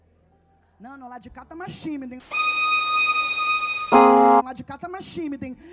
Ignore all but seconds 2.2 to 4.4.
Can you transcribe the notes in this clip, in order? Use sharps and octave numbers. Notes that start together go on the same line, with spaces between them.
D#6
A#3 C4 G#4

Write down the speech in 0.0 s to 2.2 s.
Não, não, lá de cá está mais tímido, hein?